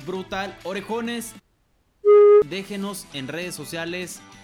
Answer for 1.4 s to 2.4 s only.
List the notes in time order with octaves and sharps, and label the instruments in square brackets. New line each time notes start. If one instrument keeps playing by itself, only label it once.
[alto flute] G#4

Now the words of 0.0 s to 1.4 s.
brutal. Orejones,